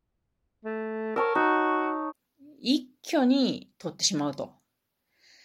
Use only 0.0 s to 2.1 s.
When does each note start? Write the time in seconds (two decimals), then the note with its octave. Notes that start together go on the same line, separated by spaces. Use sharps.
0.65 A3
1.16 A#4 C#5 A5 E6
1.35 D#4 F#4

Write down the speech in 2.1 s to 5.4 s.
一挙に取ってしまうと。